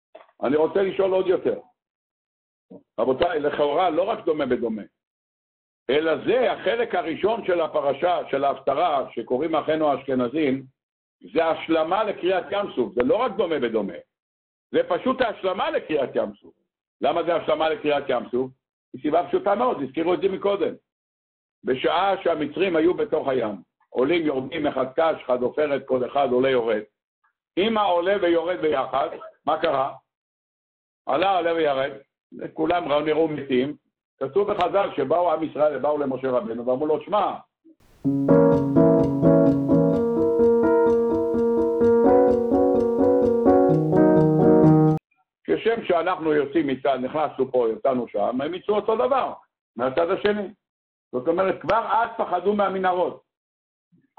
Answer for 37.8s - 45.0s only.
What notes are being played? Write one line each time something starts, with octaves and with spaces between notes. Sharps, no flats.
C#3
E3 A#3 C#4 E4
C#3
E3 A#3 C#4 E4
C#3
E3 A#3 C#4 E4
C#3
E3 A#3 C#4 E4
A#3
E4 A#4
A#3
E4 A#4
A#3
E4 A#4
A#3
E4 A#4
A#3
C#4 F#4 B4
A#3
C#4 F#4 B4
A#3
C#4 F#4 B4
A#3
C#4 F#4 B4
D#3
F#3 A#3 D#4
D#3
F#3 A#3 D#4
D#3